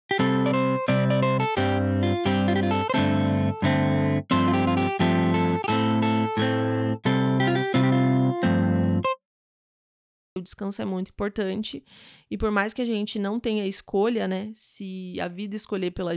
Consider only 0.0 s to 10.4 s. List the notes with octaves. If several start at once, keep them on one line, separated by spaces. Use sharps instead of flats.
G4
C3 G3 C4 A4
D5
C5
C3 G3 C4 D5
D5
C5
A4
G2 G3 C4 G4
F4
G2 G3 C4 G4
F4
G4
F4
A4
C5
G2 D3 A3 C4 A4
G2 D3 A3 C4
G2 F3 A3 C4 C5
F4
G4
F4
G4
G2 F3 A3 C4 G4
A4
G4
A2 A3 C4 A4
A4
A2 A3 C4
C3 G3 C4 A4
G4
F4
G4
C3 G3 C4 F4
G4
F4
G2 F3 A3 C4
C5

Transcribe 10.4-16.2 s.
o descanso é muito importante. E por mais que a gente não tenha escolha, né, se a vida escolher pela